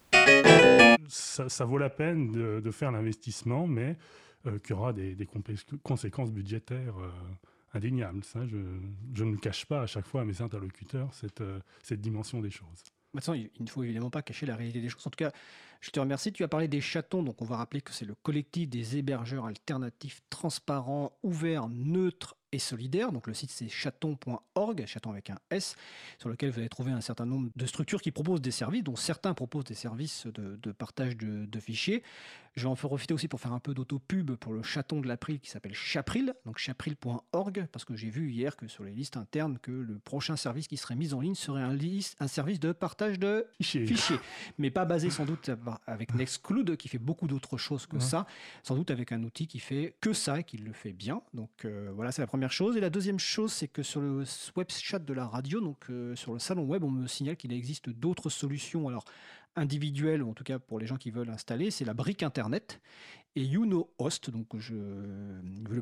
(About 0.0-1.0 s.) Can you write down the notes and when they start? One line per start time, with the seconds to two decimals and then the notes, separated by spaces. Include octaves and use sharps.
0.13 F#4 D#5 F5
0.26 C#4 G#4 D#5
0.44 D2 B2 E3 E4 E5 G5
0.59 C2 B4
0.79 A#2 D5 G#5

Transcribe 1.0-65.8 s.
ça, vaut la peine de, de faire l'investissement, mais qu'il y aura des, des conséquences budgétaires indéniable. Ça, je, ne cache pas à chaque fois à mes interlocuteurs cette, euh, cette dimension des choses. Maintenant, il ne faut évidemment pas cacher la réalité des choses. En tout cas, je te remercie. Tu as parlé des chatons, donc on va rappeler que c'est le collectif des hébergeurs alternatifs, transparents, ouverts, neutres et solidaire. Donc le site c'est chaton.org, chaton avec un S, sur lequel vous allez trouver un certain nombre de structures qui proposent des services, dont certains proposent des services de, partage de, fichiers. Je vais en profiter aussi pour faire un peu d'auto-pub pour le chaton de l'April qui s'appelle Chapril, donc chapril.org, parce que j'ai vu hier que sur les listes internes que le prochain service qui serait mis en ligne serait un, un service de partage de fichiers, mais pas basé sans doute avec Nextcloud qui fait beaucoup d'autres choses que ça, sans doute avec un outil qui fait que ça et qui le fait bien. Donc euh, voilà, c'est la première chose. Et la deuxième chose, c'est que sur le web chat de la radio, donc euh, sur le salon web, on me signale qu'il existe d'autres solutions, alors individuelles, ou en tout cas pour les gens qui veulent installer, c'est la brique Internet et Youno Host. Donc je, le